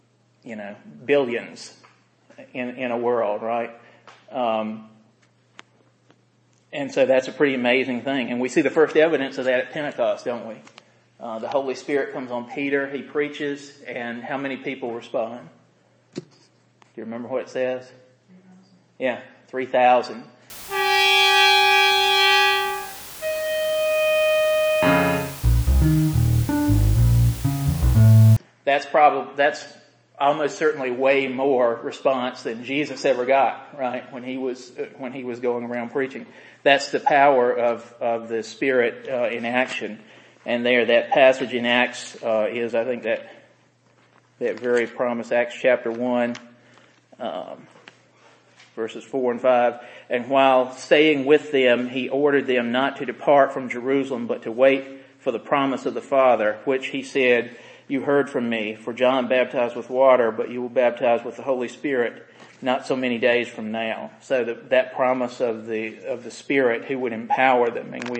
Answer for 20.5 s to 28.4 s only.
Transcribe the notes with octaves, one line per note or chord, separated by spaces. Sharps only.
G4 G#5
D#5
F2 C#3
A#1
C2
D#3
D#1
D4
G#1
A#1
C#3
E2
B1
A2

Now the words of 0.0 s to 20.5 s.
you know, billions in, in a world, right? Um, and so that's a pretty amazing thing. And we see the first evidence of that at Pentecost, don't we? Uh, the Holy Spirit comes on Peter, he preaches, and how many people respond? Do you remember what it says? Yeah, 3,000.